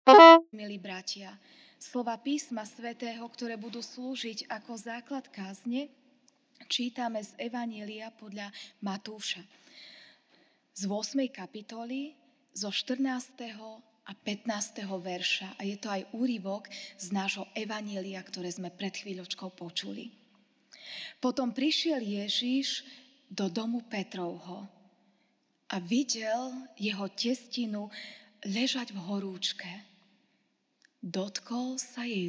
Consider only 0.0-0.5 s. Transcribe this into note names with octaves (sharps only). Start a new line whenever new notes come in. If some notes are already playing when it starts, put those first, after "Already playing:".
C4
G#4
E4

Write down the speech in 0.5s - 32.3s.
milí bratia, slova písma svätého, ktoré budú slúžiť ako základ kázne, čítame z Evanielia podľa Matúša. Z 8. kapitoly, zo 14 a 15. verša a je to aj úryvok z nášho evanília, ktoré sme pred chvíľočkou počuli. Potom prišiel Ježiš do domu Petrovho a videl jeho testinu ležať v horúčke. Dotkol sa jej